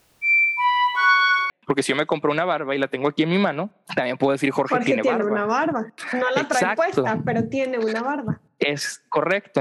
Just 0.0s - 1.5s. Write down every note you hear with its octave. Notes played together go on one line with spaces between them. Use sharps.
D7
B5
C#6 F#6